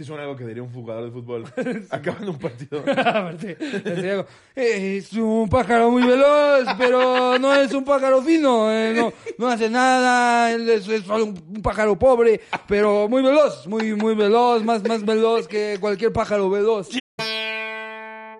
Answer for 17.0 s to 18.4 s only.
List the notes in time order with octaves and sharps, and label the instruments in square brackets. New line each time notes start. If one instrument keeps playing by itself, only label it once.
[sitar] A3